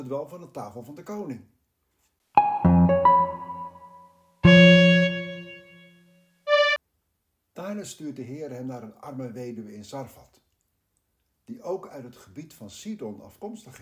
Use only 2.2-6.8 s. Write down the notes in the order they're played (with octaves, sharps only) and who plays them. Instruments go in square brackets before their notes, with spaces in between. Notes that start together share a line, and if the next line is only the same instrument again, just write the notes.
[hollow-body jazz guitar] G#5
F2
C#5
B5
[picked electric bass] F3 [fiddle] C#5
[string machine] D5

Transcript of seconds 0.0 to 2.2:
het wel van de tafel van de koning.